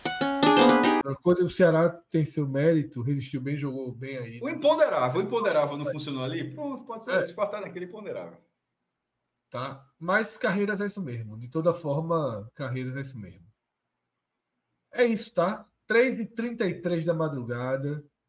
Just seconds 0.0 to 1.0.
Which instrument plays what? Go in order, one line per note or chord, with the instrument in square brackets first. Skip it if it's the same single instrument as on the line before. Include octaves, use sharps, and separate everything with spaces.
[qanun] F#5
C#4
D4 G#4
A#3 B3 C5
B4
D#4 G4 G#4